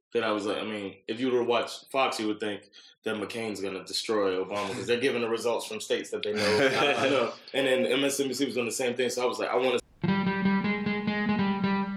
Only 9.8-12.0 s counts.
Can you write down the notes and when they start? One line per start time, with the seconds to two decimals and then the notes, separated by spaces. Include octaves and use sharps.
10.04 F3
10.08 G3
10.26 G3
10.45 G3
10.64 G#3
10.86 G#3
11.07 G#3
11.29 G#3
11.39 G3
11.64 G3